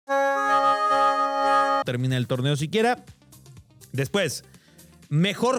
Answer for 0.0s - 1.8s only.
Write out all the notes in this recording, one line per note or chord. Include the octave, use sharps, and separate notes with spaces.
C#4 C#5
G#4
D#5
G#4
C#4 D#5
C#4
G#4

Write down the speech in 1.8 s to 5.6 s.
termine el torneo siquiera. Después, Mejor